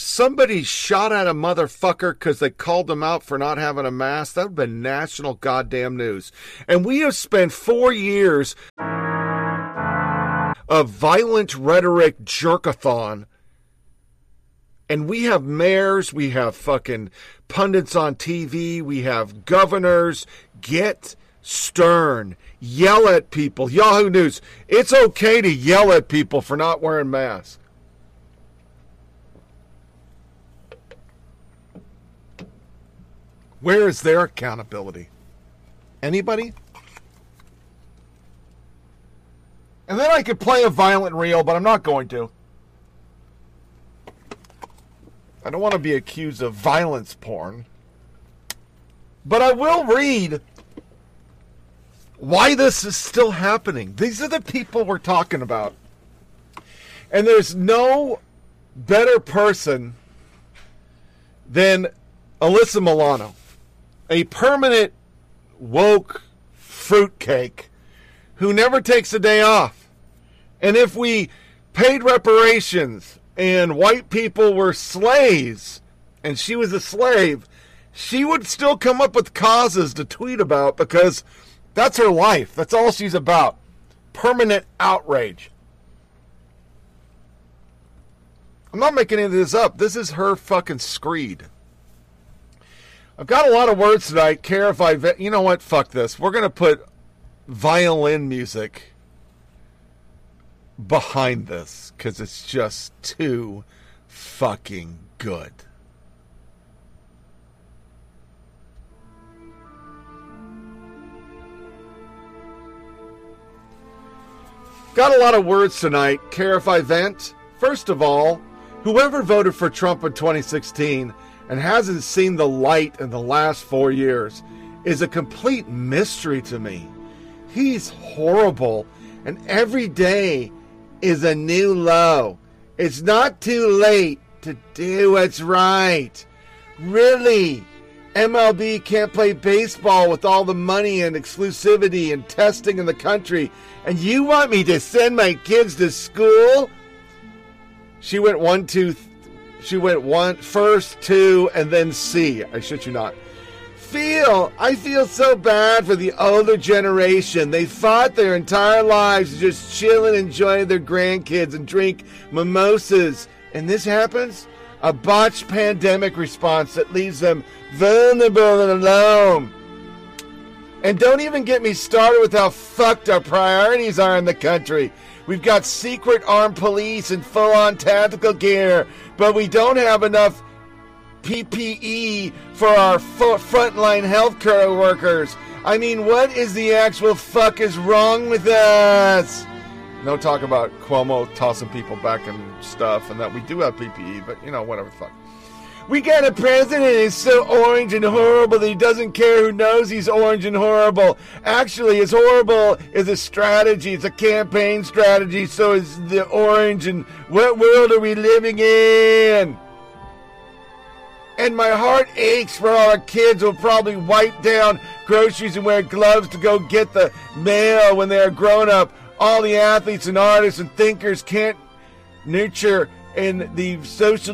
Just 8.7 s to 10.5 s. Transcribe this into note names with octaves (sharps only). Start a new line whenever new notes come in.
G#2 E3 G#3 C#4 E4 A#4
F2 C#3 E3 A3 D4 B4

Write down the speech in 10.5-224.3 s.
of violent rhetoric jerkathon. And we have mayors, we have fucking pundits on TV, we have governors. Get stern. Yell at people. Yahoo News. It's okay to yell at people for not wearing masks. Where is their accountability? Anybody? And then I could play a violent reel, but I'm not going to. I don't want to be accused of violence porn. But I will read why this is still happening. These are the people we're talking about. And there's no better person than Alyssa Milano, a permanent woke fruitcake who never takes a day off. And if we paid reparations and white people were slaves and she was a slave, she would still come up with causes to tweet about because that's her life. That's all she's about. Permanent outrage. I'm not making any of this up. This is her fucking screed. I've got a lot of words tonight. Care if I, vent? you know what? Fuck this. We're gonna put violin music behind this because it's just too fucking good. Got a lot of words tonight. Care if I vent? First of all, whoever voted for Trump in 2016 and hasn't seen the light in the last four years is a complete mystery to me. He's horrible, and every day is a new low. It's not too late to do what's right. Really? MLB can't play baseball with all the money and exclusivity and testing in the country, and you want me to send my kids to school? She went one, two, th- she went one, first, two, and then C. I shit you not. Feel, I feel so bad for the older generation. They fought their entire lives just chilling, and enjoy their grandkids and drink mimosas. And this happens? A botched pandemic response that leaves them vulnerable and alone. And don't even get me started with how fucked our priorities are in the country. We've got secret armed police and full on tactical gear, but we don't have enough PPE for our fo- frontline healthcare workers. I mean, what is the actual fuck is wrong with us? No talk about Cuomo tossing people back and stuff, and that we do have PPE, but you know, whatever the fuck. We got a president who's so orange and horrible that he doesn't care who knows he's orange and horrible. Actually, his horrible is a strategy. It's a campaign strategy. So is the orange. And what world are we living in? And my heart aches for all our kids who will probably wipe down groceries and wear gloves to go get the mail when they are grown up. All the athletes and artists and thinkers can't nurture in the social